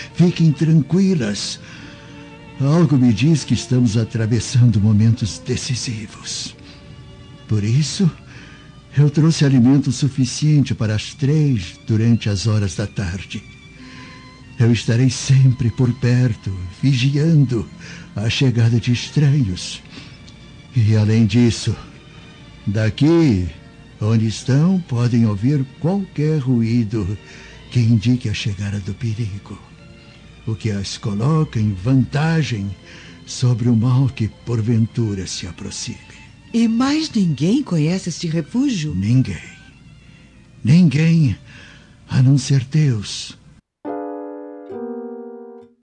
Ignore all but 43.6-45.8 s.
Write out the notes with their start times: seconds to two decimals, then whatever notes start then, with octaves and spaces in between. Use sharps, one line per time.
43.85 D4 G#4 B4 F5
44.69 A#3 B3 G4